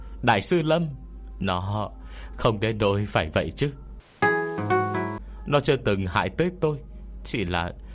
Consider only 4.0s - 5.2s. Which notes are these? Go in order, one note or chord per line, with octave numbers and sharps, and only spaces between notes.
E3 G#4
G#2
F#4
F#3 E4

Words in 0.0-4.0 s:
Đại sư Lâm, Nó không đến nỗi phải vậy chứ.